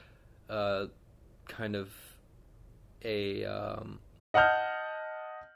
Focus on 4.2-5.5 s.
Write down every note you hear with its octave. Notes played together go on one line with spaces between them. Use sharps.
D#5 F#5 A5 F6 G6